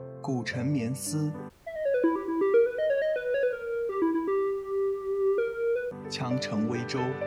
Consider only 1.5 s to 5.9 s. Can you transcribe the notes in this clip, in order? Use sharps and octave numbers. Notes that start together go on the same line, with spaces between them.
E5
D#5
C#5
B4
E4
G4
E4
G4
A#4
B4
D#5
C#5
D#5
B4
C#5
B4
A#4
G4
E4
E4
G4
A#4
B4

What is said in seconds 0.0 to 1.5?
古城绵丝，